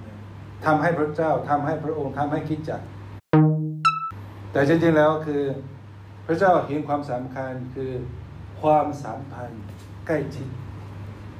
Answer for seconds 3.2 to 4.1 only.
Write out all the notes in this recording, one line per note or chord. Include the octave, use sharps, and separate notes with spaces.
D#3
E6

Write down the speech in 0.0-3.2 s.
ทำให้พระเจ้าทำให้พระองค์ทำให้คิดจัก